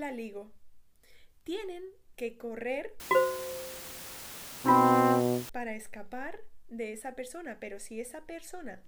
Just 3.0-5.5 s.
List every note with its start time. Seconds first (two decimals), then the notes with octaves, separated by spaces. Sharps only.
3.11 F#4 C5
4.66 B2 C4 D#4 F4